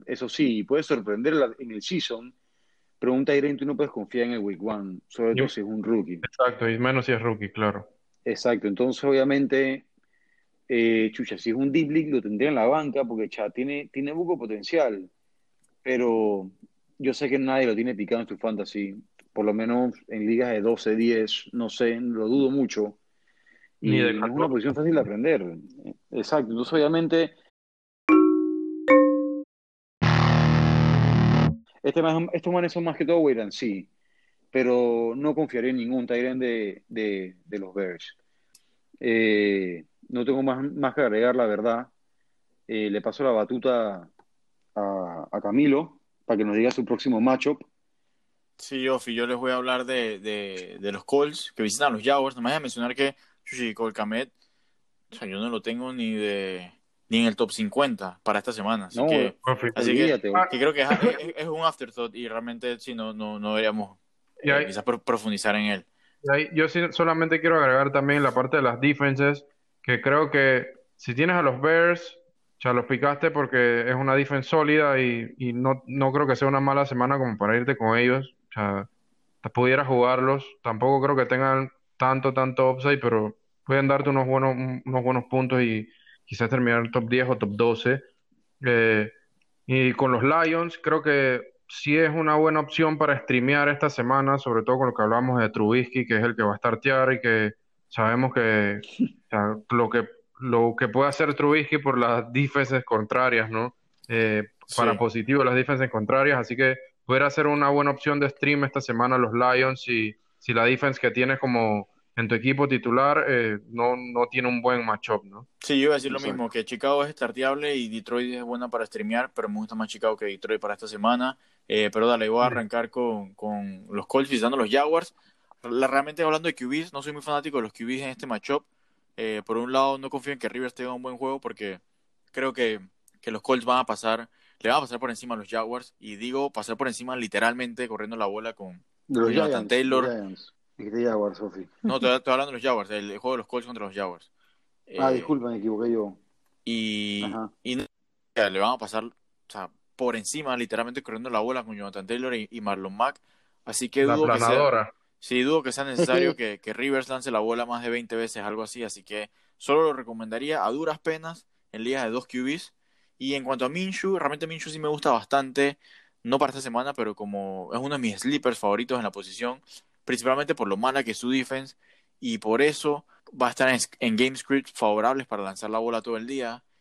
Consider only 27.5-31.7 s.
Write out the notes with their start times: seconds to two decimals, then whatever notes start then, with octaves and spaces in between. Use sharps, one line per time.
28.09 D#4 F#4
28.88 D4 C5
30.03 D#2 A#2